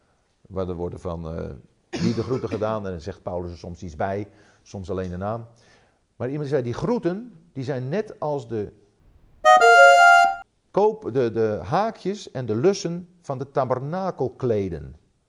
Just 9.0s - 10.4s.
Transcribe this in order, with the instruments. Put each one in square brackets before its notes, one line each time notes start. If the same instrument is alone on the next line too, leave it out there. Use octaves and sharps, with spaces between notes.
[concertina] D#5 [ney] F#5
[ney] A#4 [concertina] F5 F6
[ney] C#5
G5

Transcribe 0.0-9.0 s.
Waar er worden van uh, wie de groeten gedaan en dan zegt Paulus er soms iets bij, soms alleen de naam. Maar iemand zei, die groeten, die zijn net als de,